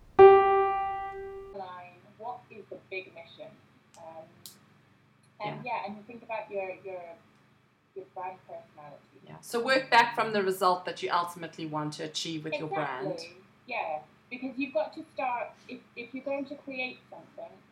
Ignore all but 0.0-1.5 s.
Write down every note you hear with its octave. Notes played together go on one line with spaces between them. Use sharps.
G4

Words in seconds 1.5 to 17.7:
line, what is the big mission? Um, and yeah. yeah, and you think about your, your, your brand personality. Yeah. So work back from the result that you ultimately want to achieve with exactly. your brand. Yeah, because you've got to start, if, if you're going to create something,